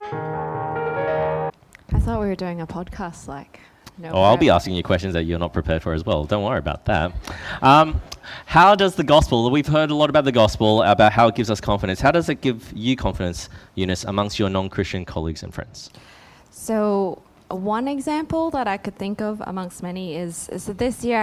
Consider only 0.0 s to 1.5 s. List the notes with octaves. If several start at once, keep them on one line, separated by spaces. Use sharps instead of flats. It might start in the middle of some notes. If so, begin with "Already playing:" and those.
Already playing: G#4
D#3
D#2
D#3
D#2 A#4
A#4
D#3 C#5
D#5
D#2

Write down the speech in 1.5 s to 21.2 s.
I thought we were doing a podcast like. No oh, I'll be asking you questions that you're not prepared for as well. Don't worry about that. Um, how does the gospel, we've heard a lot about the gospel, about how it gives us confidence. How does it give you confidence, Eunice, amongst your non Christian colleagues and friends? So, one example that I could think of amongst many is, is that this year